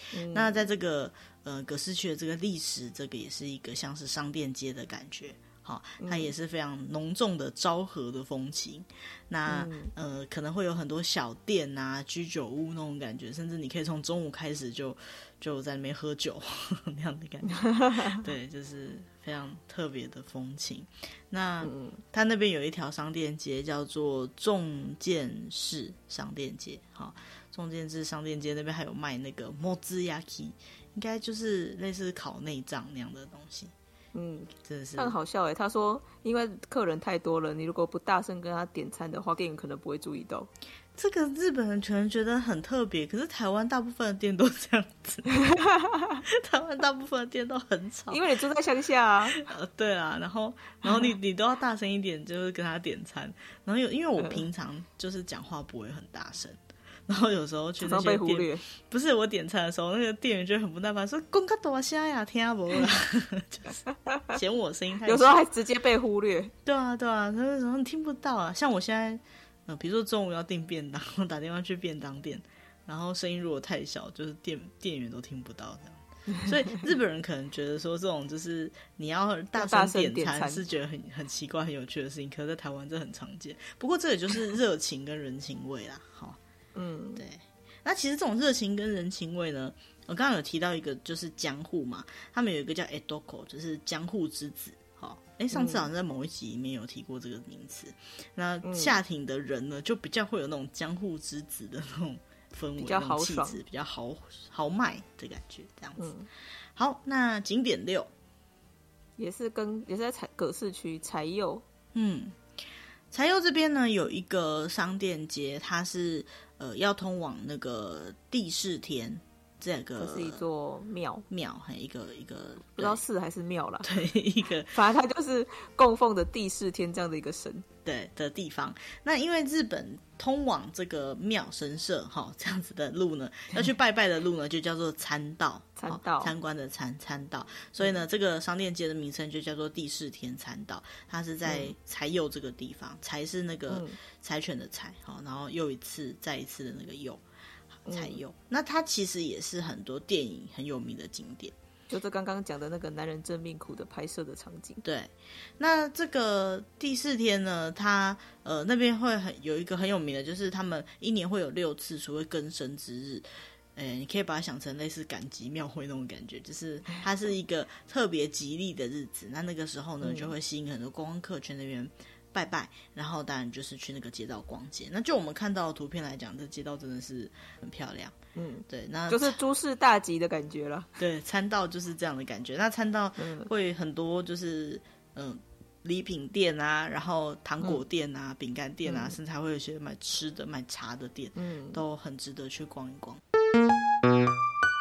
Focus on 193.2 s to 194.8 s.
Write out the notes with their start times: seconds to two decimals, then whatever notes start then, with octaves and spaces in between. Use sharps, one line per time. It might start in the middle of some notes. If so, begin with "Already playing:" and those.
193.34 A4
193.54 A#3
193.69 G#5
194.03 B2
194.27 D6
194.63 F#6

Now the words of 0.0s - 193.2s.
嗯、那在这个呃格式区的这个历史，这个也是一个像是商店街的感觉。好，它也是非常浓重的昭和的风情。那、嗯、呃，可能会有很多小店啊、居酒屋那种感觉，甚至你可以从中午开始就就在那边喝酒那样的感觉。对，就是非常特别的风情。那它那边有一条商店街叫做重建市商店街。好，重建市商店街那边还有卖那个 Mozziyaki，应该就是类似烤内脏那样的东西。嗯，真的是很好笑哎。他说，因为客人太多了，你如果不大声跟他点餐的话，店员可能不会注意到。这个日本人可能觉得很特别，可是台湾大部分的店都这样子。台湾大部分的店都很吵，因为你住在乡下啊。呃，对啊，然后，然后你 你都要大声一点，就是跟他点餐。然后有，因为我平常就是讲话不会很大声。然后有时候去那些店，不是我点餐的时候，那个店员就很不耐烦，说：“公个多虾呀，听不啦，就是嫌我声音太小。”有时候还直接被忽略。对啊，对啊，他说你听不到啊。像我现在，呃，比如说中午要订便当，我打电话去便当店，然后声音如果太小，就是店店员都听不到这样。所以日本人可能觉得说，这种就是你要大声点餐是觉得很很奇怪、很有趣的事情，可是在台湾这很常见。不过这也就是热情跟人情味啦，好。嗯，对。那其实这种热情跟人情味呢，我刚刚有提到一个，就是江户嘛，他们有一个叫 Edoko，就是江户之子。好，哎，上次好像在某一集里面有提过这个名词。那下町的人呢，就比较会有那种江户之子的那种氛围、比较豪气质、比较豪豪迈的感觉，这样子。嗯、好，那景点六也是跟也是在葛饰区才右，嗯。柴右这边呢，有一个商店街，它是呃要通往那个地势天。这个是一座庙，庙还一个一个不知道寺还是庙啦。对，一个 反正它就是供奉的地四天这样的一个神，对的地方。那因为日本通往这个庙神社哈这样子的路呢，要去拜拜的路呢，就叫做参道，参道参观的参参道。所以呢，这个商店街的名称就叫做地四天参道。它是在柴又这个地方，柴是那个柴犬的柴，好，然后又一次再一次的那个又。才有，嗯、那它其实也是很多电影很有名的景点，就是刚刚讲的那个男人真命苦的拍摄的场景。对，那这个第四天呢，它呃那边会很有一个很有名的，就是他们一年会有六次所谓更生之日，诶，你可以把它想成类似赶集庙会那种感觉，就是它是一个特别吉利的日子。那那个时候呢，就会吸引很多观光客去那边。拜拜，然后当然就是去那个街道逛街。那就我们看到的图片来讲，这街道真的是很漂亮。嗯，对，那就是诸事大吉的感觉了。对，参道就是这样的感觉。那参道会很多，就是嗯，礼品店啊，然后糖果店啊，嗯、饼干店啊，甚至还会有一些买吃的、买茶的店，嗯，都很值得去逛一逛。